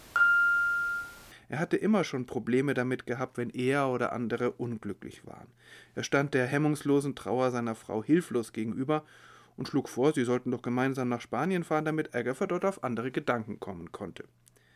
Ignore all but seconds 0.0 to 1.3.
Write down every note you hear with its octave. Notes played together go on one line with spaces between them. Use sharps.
F6